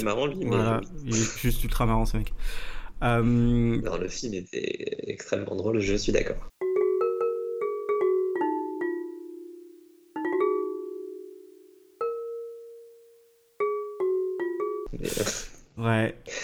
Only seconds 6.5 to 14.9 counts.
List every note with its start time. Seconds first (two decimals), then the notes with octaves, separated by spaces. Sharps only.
6.61 F#4
6.76 G#4
6.81 F#4
7.01 A#4
7.21 A#4
7.61 G#4
7.89 G#4
8.01 F#4
8.36 F4
8.41 D#4
8.81 F4
10.16 D#4
10.25 F4
10.33 F#4
10.40 G#4
12.01 A#4
13.60 G#4
14.00 F#4
14.40 F4
14.60 G#4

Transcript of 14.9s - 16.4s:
Mais, euh, ouais.